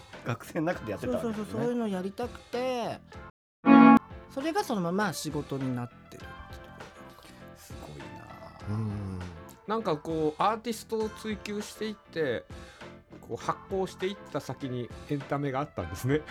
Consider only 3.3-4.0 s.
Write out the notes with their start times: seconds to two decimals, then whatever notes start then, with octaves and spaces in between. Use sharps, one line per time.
3.65 E3 A#3 C#4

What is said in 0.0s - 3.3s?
学生の中でやってそうたわけですね。そうそうそういうのをやりたくて